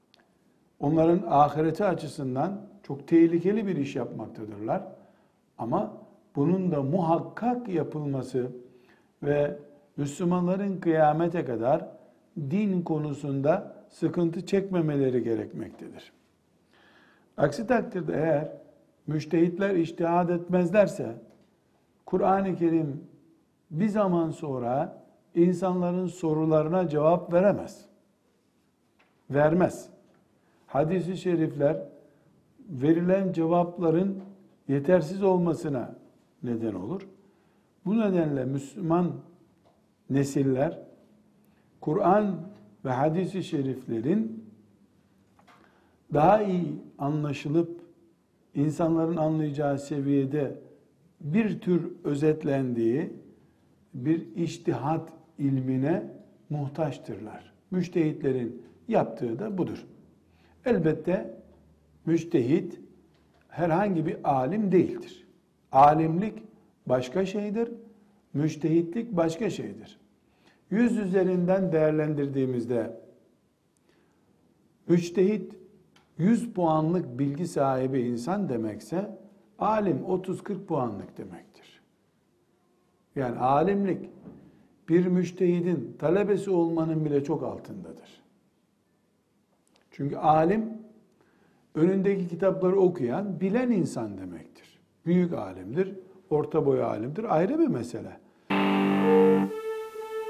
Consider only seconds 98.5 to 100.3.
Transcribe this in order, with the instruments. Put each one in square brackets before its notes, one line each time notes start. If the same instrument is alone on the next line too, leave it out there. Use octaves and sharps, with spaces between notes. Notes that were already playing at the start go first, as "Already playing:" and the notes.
Already playing: [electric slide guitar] G3 D4 A4 C5
[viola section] G4
A#4
A4
A4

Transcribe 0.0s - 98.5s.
Onların ahireti açısından çok tehlikeli bir iş yapmaktadırlar. Ama bunun da muhakkak yapılması ve Müslümanların kıyamete kadar din konusunda sıkıntı çekmemeleri gerekmektedir. Aksi takdirde eğer müştehitler iştihad etmezlerse Kur'an-ı Kerim bir zaman sonra insanların sorularına cevap veremez. Vermez. Hadis-i şerifler verilen cevapların yetersiz olmasına neden olur. Bu nedenle Müslüman nesiller Kur'an ve hadis-i şeriflerin daha iyi anlaşılıp insanların anlayacağı seviyede bir tür özetlendiği bir iştihat ilmine muhtaçtırlar. Müştehitlerin yaptığı da budur. Elbette müştehit herhangi bir alim değildir. Alimlik başka şeydir, müştehitlik başka şeydir. Yüz üzerinden değerlendirdiğimizde müştehit 100 puanlık bilgi sahibi insan demekse alim 30-40 puanlık demektir. Yani alimlik bir müştehidin talebesi olmanın bile çok altındadır. Çünkü alim önündeki kitapları okuyan, bilen insan demektir. Büyük alimdir, orta boy alimdir ayrı bir mesele.